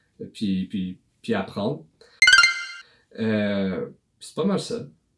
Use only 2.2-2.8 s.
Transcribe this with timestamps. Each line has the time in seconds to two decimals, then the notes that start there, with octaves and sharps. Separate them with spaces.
2.22 C7
2.27 F#6
2.33 G6
2.38 F6
2.43 C7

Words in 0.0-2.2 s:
Puis, puis, puis apprendre.